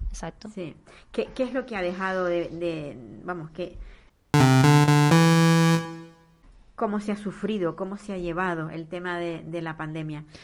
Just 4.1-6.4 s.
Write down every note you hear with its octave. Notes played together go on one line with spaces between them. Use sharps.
D3
C3
D3
D3
E3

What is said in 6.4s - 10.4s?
cómo se ha sufrido, cómo se ha llevado el tema de, de la pandemia?